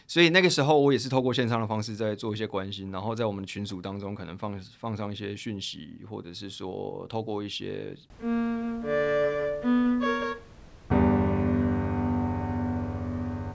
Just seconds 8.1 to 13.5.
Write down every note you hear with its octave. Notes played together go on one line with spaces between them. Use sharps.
A#3
D3 D5
B3
A#4 C#5
G1 E2 G3